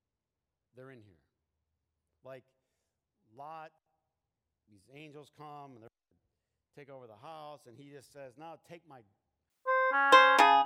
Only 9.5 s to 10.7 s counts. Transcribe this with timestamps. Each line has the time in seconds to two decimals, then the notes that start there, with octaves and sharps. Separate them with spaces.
9.67 C5
9.93 C#4
10.12 C5
10.39 C#3 G#4 A5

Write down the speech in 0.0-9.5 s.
they're in here. Like Lot, these angels come and they take over the house, and he just says, Now take my,